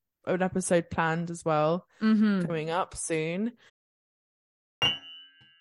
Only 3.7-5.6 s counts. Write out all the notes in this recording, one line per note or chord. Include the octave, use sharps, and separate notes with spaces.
F7 F#7